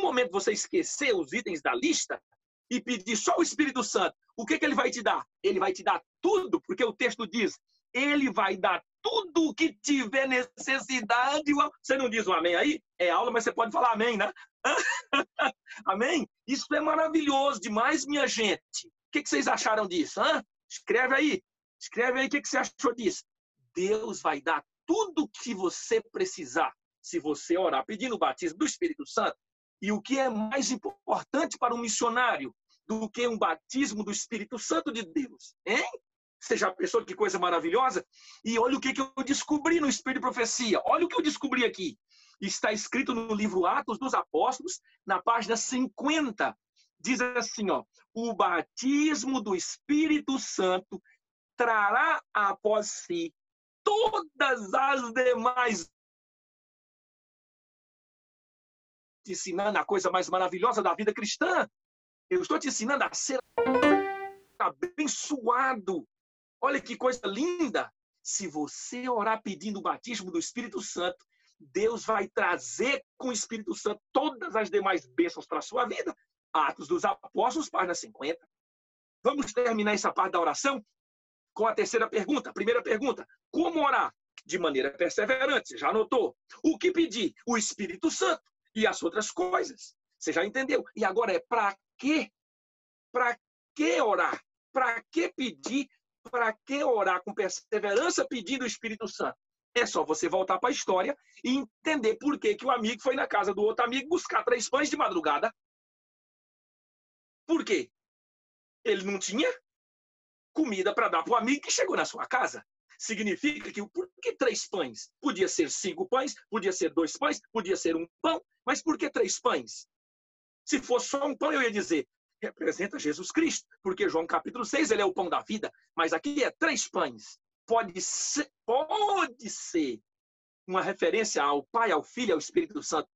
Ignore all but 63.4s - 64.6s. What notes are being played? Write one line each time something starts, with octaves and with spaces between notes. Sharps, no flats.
A#4
C4
B4
D4
G4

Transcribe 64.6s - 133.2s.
abençoado Olha que coisa linda! Se você orar pedindo o batismo do Espírito Santo, Deus vai trazer com o Espírito Santo todas as demais bênçãos para a sua vida. Atos dos Apóstolos, página 50. Vamos terminar essa parte da oração com a terceira pergunta. Primeira pergunta: como orar? De maneira perseverante. Já anotou? O que pedir? O Espírito Santo e as outras coisas. Você já entendeu? E agora é para quê? Para que orar? Para que pedir para que orar com perseverança pedindo o Espírito Santo? É só você voltar para a história e entender por que, que o amigo foi na casa do outro amigo buscar três pães de madrugada. Por quê? Ele não tinha comida para dar para o amigo que chegou na sua casa. Significa que por que três pães? Podia ser cinco pães, podia ser dois pães, podia ser um pão, mas por que três pães? Se fosse só um pão, eu ia dizer, representa Jesus Cristo, porque João capítulo 6, ele é o pão da vida, mas aqui é três pães. Pode ser, pode ser uma referência ao Pai, ao Filho, ao Espírito Santo.